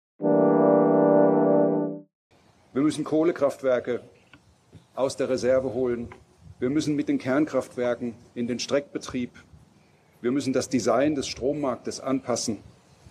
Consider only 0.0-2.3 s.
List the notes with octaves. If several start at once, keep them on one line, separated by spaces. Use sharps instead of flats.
E3 G3 A3 A#3 D4